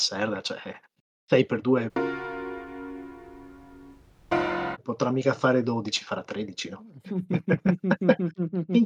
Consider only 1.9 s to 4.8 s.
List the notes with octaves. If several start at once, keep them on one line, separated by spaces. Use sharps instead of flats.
C#3 F4 F#4 A#4
F#1 C#2 D#4 F4 F#5 D7